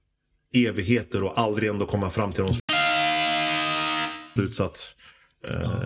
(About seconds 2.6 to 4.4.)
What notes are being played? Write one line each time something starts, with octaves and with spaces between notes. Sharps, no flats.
D#4 F5